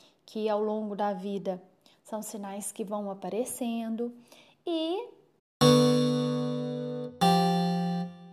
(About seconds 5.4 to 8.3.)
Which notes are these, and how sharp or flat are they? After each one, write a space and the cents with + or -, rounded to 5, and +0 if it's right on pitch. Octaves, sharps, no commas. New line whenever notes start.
D3 +25 B3 +0 C#6 +0
F3 +0 G4 +0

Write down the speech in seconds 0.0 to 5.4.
que ao longo da vida são sinais que vão aparecendo, e